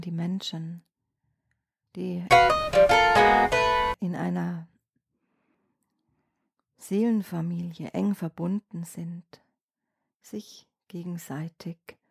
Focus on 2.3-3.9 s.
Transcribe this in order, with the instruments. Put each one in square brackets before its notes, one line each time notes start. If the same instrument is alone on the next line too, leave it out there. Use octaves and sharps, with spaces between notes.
[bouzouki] F#4 B4 F5
D#5
F3 G3
F4 A4 A#4
G#3 A#3 B3 F#4
A3 B4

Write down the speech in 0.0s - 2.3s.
die Menschen, die